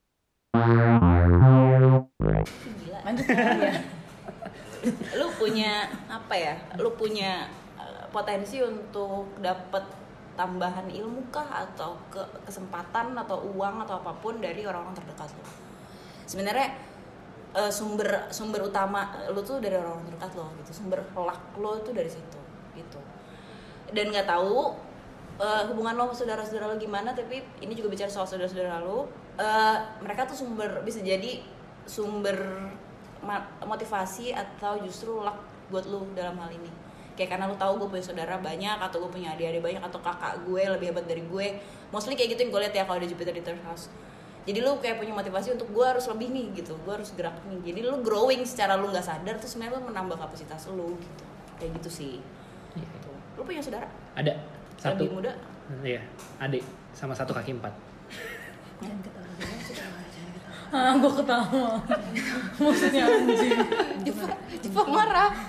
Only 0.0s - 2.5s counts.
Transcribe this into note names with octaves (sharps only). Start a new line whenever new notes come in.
A#2
F2
C3
G#1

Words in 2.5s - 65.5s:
Gila. Lanjut ya. lu punya apa ya lu punya eh, potensi untuk dapat tambahan ilmu kah atau ke kesempatan atau uang atau apa pun dari orang-orang terdekat lu sebenarnya eh, sumber sumber utama lu tuh dari orang-orang terdekat lo gitu sumber luck lo tuh dari situ gitu dan nggak tahu eh, hubungan lo sama saudara-saudara lo gimana tapi ini juga bicara soal saudara-saudara lo. Eh, mereka tuh sumber bisa jadi sumber motivasi atau justru luck buat lu dalam hal ini. Kayak karena lu tahu gue punya saudara banyak atau gue punya adik-adik banyak atau kakak gue lebih hebat dari gue. Mostly kayak gitu yang gue lihat ya kalau ada Jupiter di third house. Jadi lu kayak punya motivasi untuk gue harus lebih nih gitu. Gue harus gerak nih. Jadi lu growing secara lu nggak sadar terus sebenarnya lu menambah kapasitas lu gitu. Kayak gitu sih. Iya. gitu. lu punya saudara? Ada satu. lebih muda Iya, adik sama satu kaki empat. jangan ketawa Ah, gue ketawa. Maksudnya anjing. Jepa marah